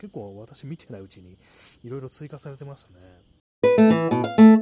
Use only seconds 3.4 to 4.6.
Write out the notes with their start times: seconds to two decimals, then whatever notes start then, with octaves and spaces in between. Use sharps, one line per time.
3.63 B4
3.78 A3
3.90 E3
4.11 B2
4.24 F5
4.38 A3